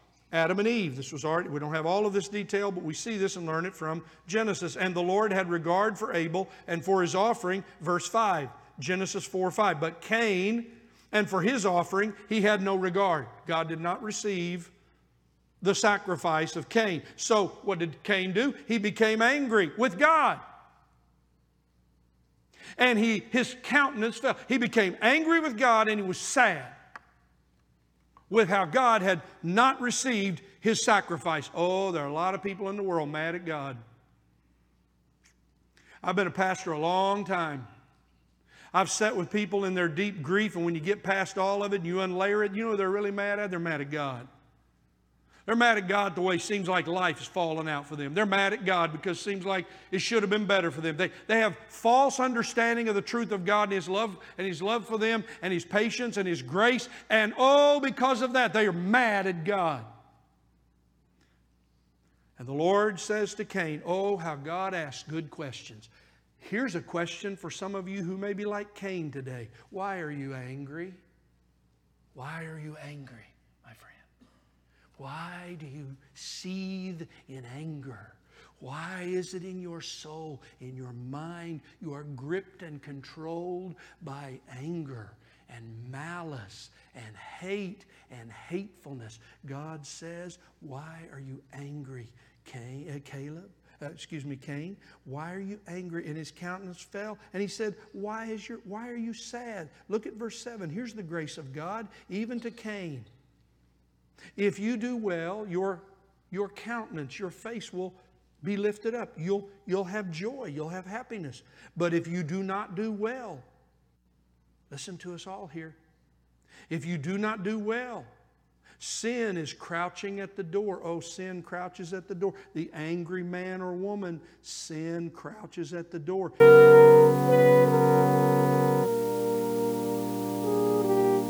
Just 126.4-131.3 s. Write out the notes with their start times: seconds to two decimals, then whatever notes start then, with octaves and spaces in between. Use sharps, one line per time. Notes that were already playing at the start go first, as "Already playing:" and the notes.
Already playing: C#3 F#3 B3 A#4
127.27 B4
127.67 A#4
128.07 A#4
128.46 A#4
128.85 A#2 G3 A#3 D4
130.43 G#4
130.82 G4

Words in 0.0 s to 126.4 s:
Adam and Eve. This was already, we don't have all of this detail, but we see this and learn it from Genesis. And the Lord had regard for Abel and for his offering, verse 5, Genesis 4 5. But Cain, and for his offering, he had no regard. God did not receive the sacrifice of Cain. So what did Cain do? He became angry with God. And he, his countenance fell. He became angry with God and he was sad with how God had not received his sacrifice. Oh, there are a lot of people in the world mad at God. I've been a pastor a long time. I've sat with people in their deep grief, and when you get past all of it and you unlayer it, you know they're really mad at? They're mad at God. They're mad at God the way it seems like life is falling out for them. They're mad at God because it seems like it should have been better for them. They, they have false understanding of the truth of God and His love and His love for them and His patience and His grace. And oh, because of that, they are mad at God. And the Lord says to Cain, Oh, how God asks good questions. Here's a question for some of you who may be like Cain today. Why are you angry? Why are you angry? Why do you seethe in anger? Why is it in your soul, in your mind, you are gripped and controlled by anger and malice and hate and hatefulness? God says, Why are you angry, Cain, uh, Caleb? Uh, excuse me, Cain. Why are you angry? And his countenance fell. And he said, Why is your why are you sad? Look at verse 7. Here's the grace of God, even to Cain. If you do well, your, your countenance, your face will be lifted up. You'll, you'll have joy, you'll have happiness. But if you do not do well, listen to us all here. If you do not do well, Sin is crouching at the door. Oh, sin crouches at the door. The angry man or woman, sin crouches at the door.